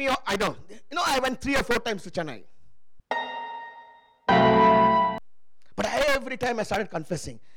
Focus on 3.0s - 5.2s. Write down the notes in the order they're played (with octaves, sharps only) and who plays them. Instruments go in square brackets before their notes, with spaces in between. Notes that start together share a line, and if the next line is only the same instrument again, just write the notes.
[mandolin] A#5
[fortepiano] C2 F#3 F5 [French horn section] A3 [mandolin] G5 [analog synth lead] B5